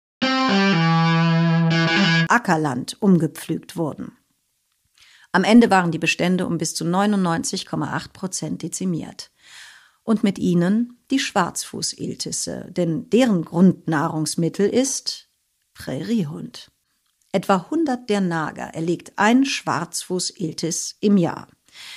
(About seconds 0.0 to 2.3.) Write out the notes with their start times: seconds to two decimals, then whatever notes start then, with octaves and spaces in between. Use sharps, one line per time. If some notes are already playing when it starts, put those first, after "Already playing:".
0.23 C4
0.49 G3
0.72 E3
1.71 E3
1.87 E3
1.96 G3
2.04 E3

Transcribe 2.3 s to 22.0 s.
Ackerland umgepflügt wurden. Am Ende waren die Bestände um bis zu 99,8 Prozent dezimiert. Und mit ihnen die Schwarzfußiltisse, denn deren Grundnahrungsmittel ist Präriehund. Etwa 100 der Nager erlegt ein Schwarzfußiltis im Jahr.